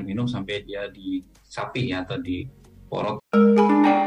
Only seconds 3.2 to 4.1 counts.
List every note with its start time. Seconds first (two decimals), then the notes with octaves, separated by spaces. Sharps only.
3.33 G#3 A#4
3.57 G#4 G#5 B5
3.69 D4
3.84 D5 G5 A#5